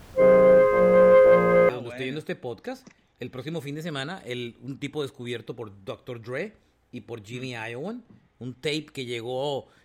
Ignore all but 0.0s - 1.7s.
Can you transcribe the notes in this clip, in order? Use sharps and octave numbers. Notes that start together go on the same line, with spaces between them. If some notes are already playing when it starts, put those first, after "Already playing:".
C3 D#3 F#3 G#4 C5
A#2 F#3
A#2 F3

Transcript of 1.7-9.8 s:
de donde bueno. estoy viendo este podcast. El próximo fin de semana, el, un tipo descubierto por Dr. Dre y por Jimmy Iowan, un tape que llegó,